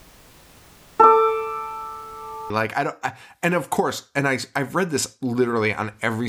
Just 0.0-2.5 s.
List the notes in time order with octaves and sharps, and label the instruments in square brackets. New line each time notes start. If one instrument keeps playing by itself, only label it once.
[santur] A4 D6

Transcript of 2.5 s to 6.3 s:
Like i don't I, and of course and i i've read this literally on every